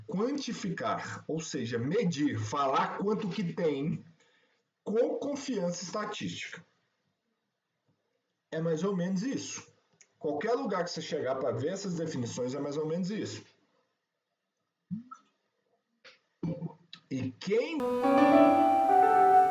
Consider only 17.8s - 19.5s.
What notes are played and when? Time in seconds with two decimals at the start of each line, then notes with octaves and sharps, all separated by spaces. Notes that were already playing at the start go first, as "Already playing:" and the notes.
Already playing: B3
18.03 C#4 G5
18.18 D4
18.32 E4
18.89 G4 F#5
19.03 A4
19.16 G4
19.31 F#5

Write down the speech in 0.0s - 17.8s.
quantificar, ou seja, medir, falar quanto que tem com confiança estatística. É mais ou menos isso. Qualquer lugar que você chegar para ver essas definições é mais ou menos isso. E quem